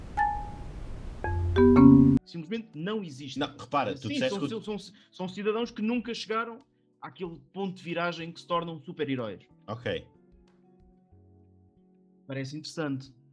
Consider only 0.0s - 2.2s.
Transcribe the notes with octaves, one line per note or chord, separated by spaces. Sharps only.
G#5 A5 A6
F2
B3 G4
C#3 A#3 B3 C#4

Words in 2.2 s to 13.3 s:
Simplesmente não existem. Não, repara, tu Sim, disseste são, que. são- são cidadãos que nunca chegaram àquele ponto de viragem que se tornam super-heróis. Ok. Parece interessante,